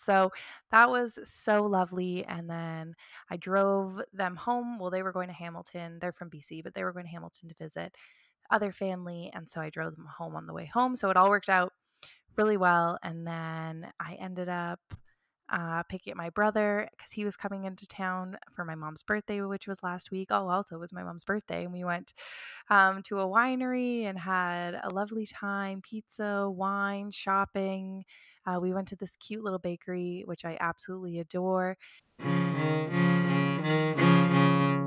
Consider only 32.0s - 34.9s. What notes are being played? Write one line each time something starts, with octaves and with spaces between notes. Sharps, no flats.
C#3 F3
D#3
C#3 F3
C#3
D#3
C#3 F3
C#3